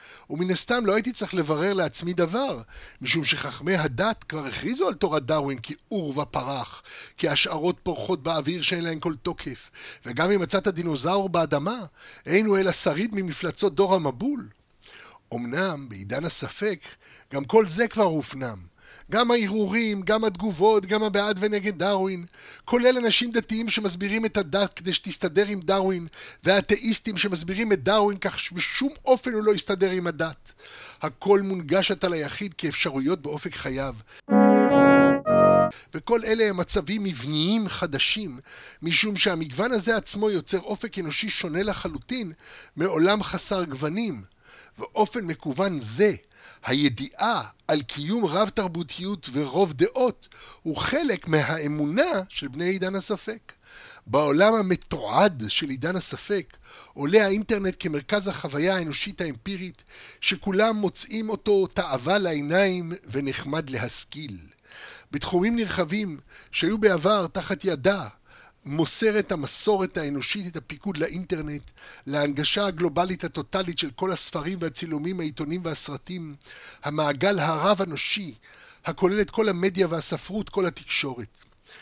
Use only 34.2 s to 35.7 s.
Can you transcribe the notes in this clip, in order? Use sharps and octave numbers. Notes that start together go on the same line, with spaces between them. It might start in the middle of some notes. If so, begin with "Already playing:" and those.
G#3 B3 C#4
F#1 D2 B2 C#4
F#1 A#3 D#5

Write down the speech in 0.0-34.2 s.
ומן הסתם לא הייתי צריך לברר לעצמי דבר, משום שחכמי הדת כבר הכריזו על תורת דרווין כעור ופרח, כהשערות פורחות באוויר שאין להן כל תוקף, וגם אם מצאת דינוזאור באדמה, אין הוא אלא שריד ממפלצות דור המבול. אמנם, בעידן הספק, גם כל זה כבר הופנם. גם הערעורים, גם התגובות, גם הבעד ונגד דרווין, כולל אנשים דתיים שמסבירים את הדת כדי שתסתדר עם דרווין, והאתאיסטים שמסבירים את דרווין כך שבשום אופן הוא לא יסתדר עם הדת. הכל מונגש עתה ליחיד כאפשרויות באופק חייו,